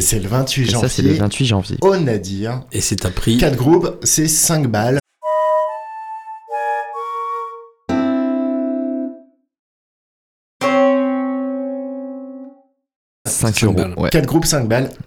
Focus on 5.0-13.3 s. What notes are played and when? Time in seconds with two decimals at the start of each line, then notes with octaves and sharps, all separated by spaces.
5.22 D#5 B5
5.67 A5
6.48 A#4 D5 G#5
6.94 A#4 C#6
7.89 C4 D4 E4
10.61 C4 C#4 C#5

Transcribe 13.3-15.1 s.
5 5 euros. balles. Ouais. 4 groupes, 5 balles.